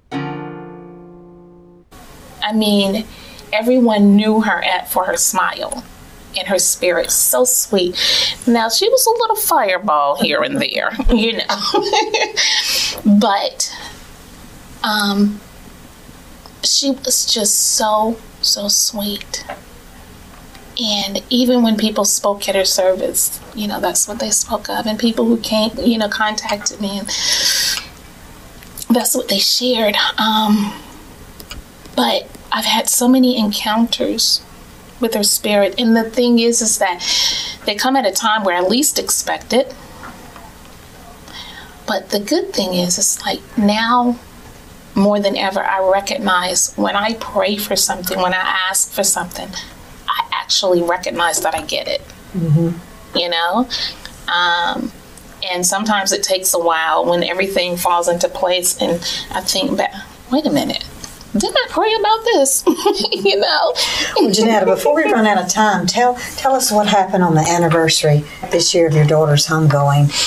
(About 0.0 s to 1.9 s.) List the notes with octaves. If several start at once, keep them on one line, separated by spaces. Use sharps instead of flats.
D3 F3 C#4 A#4 F#5